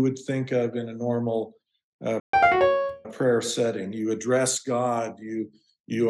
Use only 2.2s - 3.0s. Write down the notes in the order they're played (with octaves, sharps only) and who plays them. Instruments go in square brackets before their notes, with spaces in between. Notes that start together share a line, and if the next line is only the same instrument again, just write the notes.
[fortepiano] G5
F5
F#4
C#5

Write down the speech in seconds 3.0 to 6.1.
prayer setting. You address God. You you